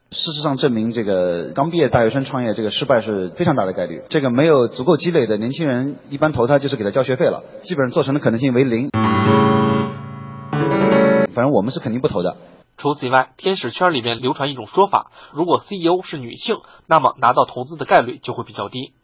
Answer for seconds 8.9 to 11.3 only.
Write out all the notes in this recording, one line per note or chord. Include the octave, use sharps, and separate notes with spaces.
A2
G2
A2
A2 C#3
D3
C#3 E3
E3 G3
F#3 A3
A3 C#4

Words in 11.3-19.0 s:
反正我们是肯定不投的。除此以外，天使圈里面流传一种说法：如果 CEO 是女性，那么拿到投资的概率就会比较低。